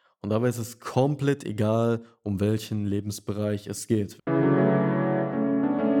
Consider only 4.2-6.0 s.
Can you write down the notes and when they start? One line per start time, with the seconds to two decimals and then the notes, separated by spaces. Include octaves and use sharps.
4.27 C#3 E3
4.42 D3 F#3
4.57 F#3 A3
5.33 A3 C#4
5.63 B3 D4
5.79 A3 C#4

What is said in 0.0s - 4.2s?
Und dabei ist es komplett egal, um welchen Lebensbereich es geht.